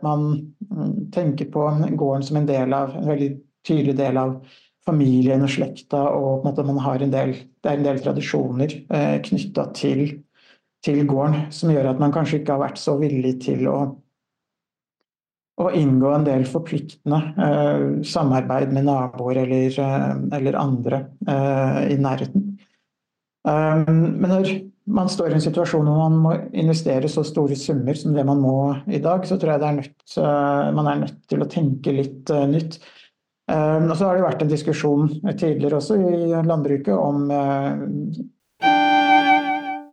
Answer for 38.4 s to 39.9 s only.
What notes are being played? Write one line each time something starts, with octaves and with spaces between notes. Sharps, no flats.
D4 G5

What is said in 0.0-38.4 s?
man mm, tenker på gården som en del av, en veldig tydelig del av familien og slekta, og måte man har en del, det er en del tradisjoner eh, knytta til, til, gården som gjør at man kanskje ikke har vært så villig til å, å inngå en del forpliktende eh, samarbeid med naboer eller, eh, eller andre eh, i nærheten. Um, men når man står i en situasjon hvor man må investere så store summer som det man må i dag, så tror jeg er nødt, eh, man er nødt til å tenke litt uh, nytt. Uh, og så har det vært en diskusjon tidligere også i landbruket om uh,